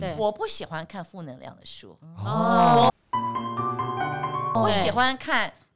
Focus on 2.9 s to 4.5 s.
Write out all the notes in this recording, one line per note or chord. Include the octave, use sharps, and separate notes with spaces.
A#2 B5
A#2 C6
B2 D6
B2 C6
G5
D3 F#5
G5
D3 C6
C#6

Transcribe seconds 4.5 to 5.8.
我不喜欢看。